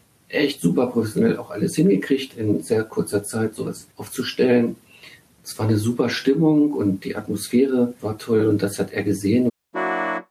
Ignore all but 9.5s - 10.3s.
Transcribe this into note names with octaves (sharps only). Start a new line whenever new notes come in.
F#3 A#3 D4 E4 F#4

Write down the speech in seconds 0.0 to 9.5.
echt super professionell auch alles hingekriegt, in sehr kurzer Zeit sowas aufzustellen. Es war eine super Stimmung und die Atmosphäre war toll und das hat er gesehen